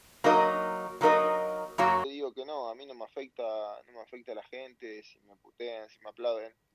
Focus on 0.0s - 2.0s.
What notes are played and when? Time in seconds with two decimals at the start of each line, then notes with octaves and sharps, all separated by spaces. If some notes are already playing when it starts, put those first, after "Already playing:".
0.24 F#3 A#3 D#4 A#4 D#5
1.01 F#3 A#3 D#4 A#4 D#5
1.78 F#2 F#3 A#3 F#4 C#5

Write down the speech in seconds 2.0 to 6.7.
digo que no, a mí no me afecta, no me afecta a la gente, si me putean, si me aplauden.